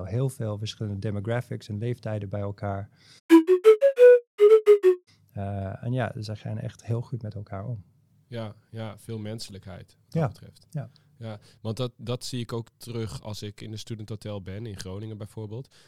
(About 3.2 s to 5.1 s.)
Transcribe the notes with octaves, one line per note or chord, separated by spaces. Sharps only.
E4
F#4
A4
C#5
B4
G#4
A4
G#4
F#4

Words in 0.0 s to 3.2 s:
Heel veel verschillende demographics en leeftijden bij elkaar.